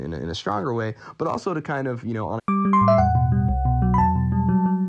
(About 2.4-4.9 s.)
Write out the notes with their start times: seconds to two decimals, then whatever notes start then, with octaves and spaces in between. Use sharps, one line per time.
2.48 G3 D6
2.65 G3
2.73 C6
2.81 A2
2.88 E5
2.98 E2 F#5
3.15 B2
3.32 G3
3.49 C2
3.65 B2
3.82 F#3
3.94 B5
3.98 E2 A5
4.16 B2
4.32 G3
4.49 F#3
4.66 F#3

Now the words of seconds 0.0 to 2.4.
in a, in a stronger way, but also to kind of, you know, on